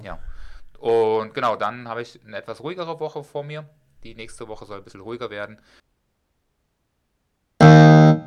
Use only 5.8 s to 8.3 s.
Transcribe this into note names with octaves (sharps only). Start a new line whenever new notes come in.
D#2